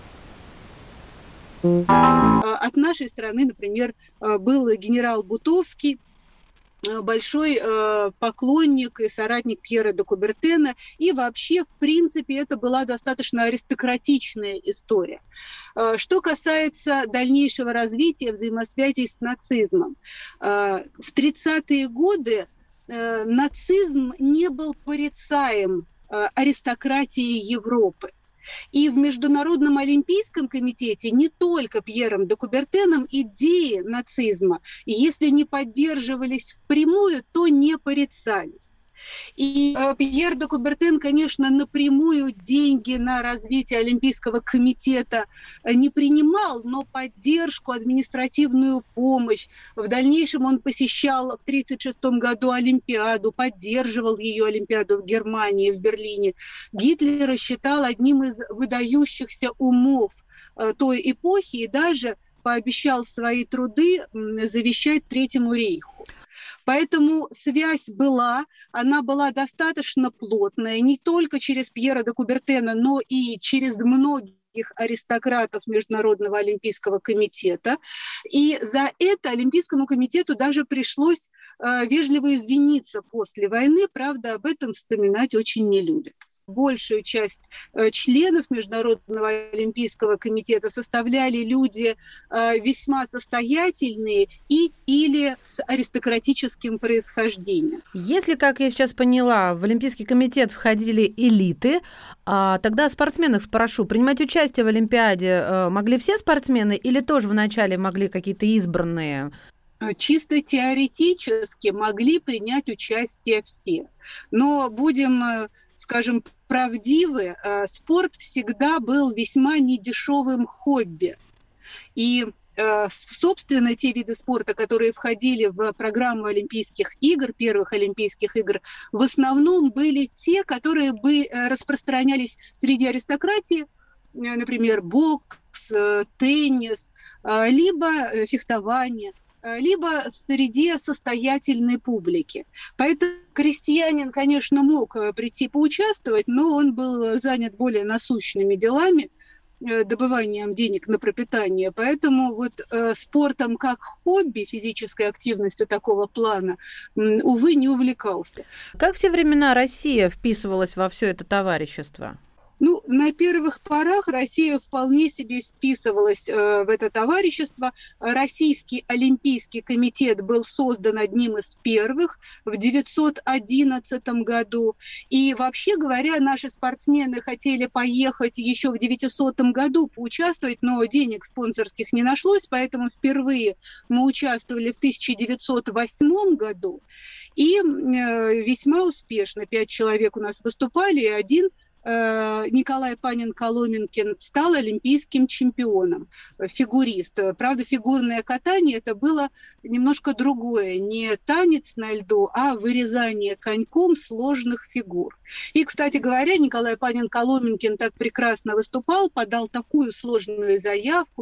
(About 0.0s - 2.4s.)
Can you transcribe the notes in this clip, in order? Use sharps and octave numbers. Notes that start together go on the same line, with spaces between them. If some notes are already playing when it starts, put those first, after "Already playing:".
F3
E2 G3 G#5
C4
A1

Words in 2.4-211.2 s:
от нашей страны, например, э, был генерал Бутовский, Э, большой э, поклонник и соратник Пьера де Кубертена. И вообще, в принципе, это была достаточно аристократичная история. Э, что касается дальнейшего развития взаимосвязей с нацизмом. Э, в 30-е годы э, нацизм не был порицаем э, аристократии Европы. И в Международном олимпийском комитете не только Пьером де Кубертеном идеи нацизма, если не поддерживались впрямую, то не порицались. И э, Пьер де Кубертен, конечно, напрямую деньги на развитие Олимпийского комитета э, не принимал, но поддержку, административную помощь. В дальнейшем он посещал в 1936 году Олимпиаду, поддерживал ее Олимпиаду в Германии, в Берлине. Гитлера считал одним из выдающихся умов э, той эпохи и даже пообещал свои труды завещать Третьему рейху. Поэтому связь была, она была достаточно плотная, не только через Пьера де Кубертена, но и через многих аристократов Международного олимпийского комитета. И за это Олимпийскому комитету даже пришлось э, вежливо извиниться после войны. Правда, об этом вспоминать очень не любят большую часть э, членов Международного олимпийского комитета составляли люди э, весьма состоятельные и или с аристократическим происхождением. Если, как я сейчас поняла, в Олимпийский комитет входили элиты, а тогда спортсменов спрошу, принимать участие в Олимпиаде э, могли все спортсмены или тоже вначале могли какие-то избранные? Чисто теоретически могли принять участие все. Но будем, скажем, правдивы, э, спорт всегда был весьма недешевым хобби. И Э, собственно, те виды спорта, которые входили в программу Олимпийских игр, первых Олимпийских игр, в основном были те, которые бы э, распространялись среди аристократии, э, например, бокс, теннис, либо фехтование– либо среди состоятельной публики. Поэтому крестьянин, конечно, мог прийти поучаствовать, но он был занят более насущными делами– Э, добыванием денег на пропитание. Поэтому вот э, спортом как хобби, физической активностью такого плана, увы, не увлекался. Как все времена Россия вписывалась во все это товарищество? Ну, на первых порах Россия вполне себе вписывалась э, в это товарищество. Российский Олимпийский комитет был создан одним из первых в 1911 году. И вообще говоря, наши спортсмены хотели поехать еще в 900 году поучаствовать, но денег спонсорских не нашлось, поэтому впервые мы участвовали в 1908 году. И э, весьма успешно. Пять человек у нас выступали, и один– Николай Панин-Коломенкин стал олимпийским чемпионом, фигурист. Правда, фигурное катание это было немножко другое, не танец на льду, а вырезание коньком сложных фигур. И, кстати говоря, Николай Панин-Коломенкин так прекрасно выступал, подал такую сложную заявку,